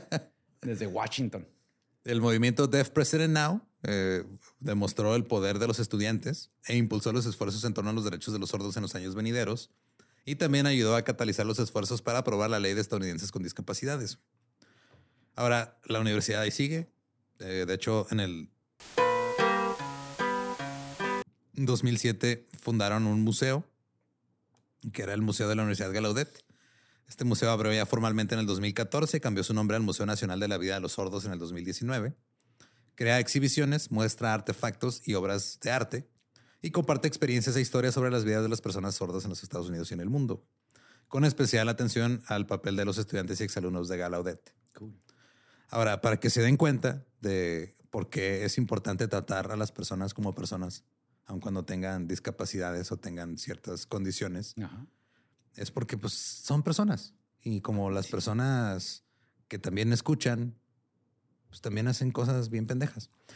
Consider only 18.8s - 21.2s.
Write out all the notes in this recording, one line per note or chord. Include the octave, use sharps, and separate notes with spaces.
A#2 B4
G3 A#3
C#3
G3 B3
C#3
G3 B3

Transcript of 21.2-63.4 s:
2007 fundaron un museo que era el Museo de la Universidad Gallaudet. Este museo abrió ya formalmente en el 2014 y cambió su nombre al Museo Nacional de la Vida de los Sordos en el 2019 crea exhibiciones, muestra artefactos y obras de arte y comparte experiencias e historias sobre las vidas de las personas sordas en los Estados Unidos y en el mundo, con especial atención al papel de los estudiantes y exalumnos de Gallaudet. Ahora, para que se den cuenta de por qué es importante tratar a las personas como personas, aun cuando tengan discapacidades o tengan ciertas condiciones, Ajá. es porque pues son personas y como las personas que también escuchan, pues también hacen cosas bien pendejas.